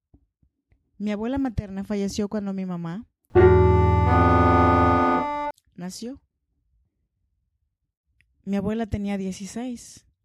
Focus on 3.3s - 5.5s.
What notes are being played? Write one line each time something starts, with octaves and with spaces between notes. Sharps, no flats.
E2 G#2 D4 F#4
F2 B3